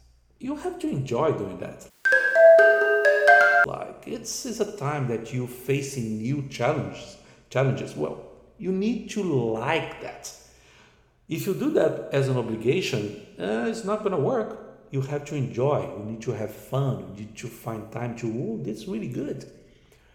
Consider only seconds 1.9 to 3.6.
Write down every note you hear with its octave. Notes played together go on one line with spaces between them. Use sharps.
G6
C5 G#6
E5
G#4 G6
G#4
D5 G#6
F5 G6
F6